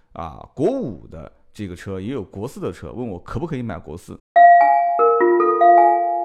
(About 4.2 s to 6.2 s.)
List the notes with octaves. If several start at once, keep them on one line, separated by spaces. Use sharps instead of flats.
F5
G#5
A#4
F4
A4
F5
G#5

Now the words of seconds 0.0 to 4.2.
啊国五的这个车，也有国四的车，问我可不可以买国四？